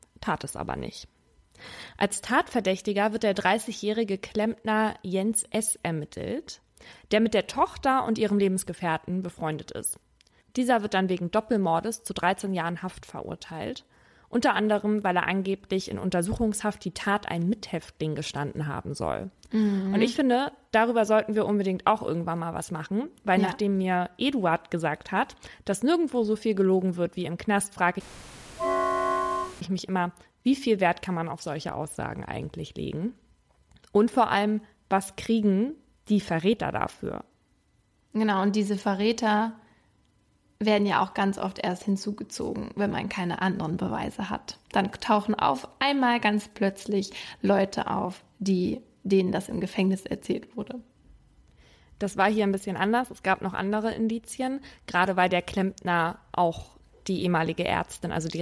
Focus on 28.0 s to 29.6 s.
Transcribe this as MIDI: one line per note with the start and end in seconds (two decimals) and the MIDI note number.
28.60 29.42 61
28.60 29.47 66
28.60 29.42 75
28.60 29.42 76
28.60 29.43 84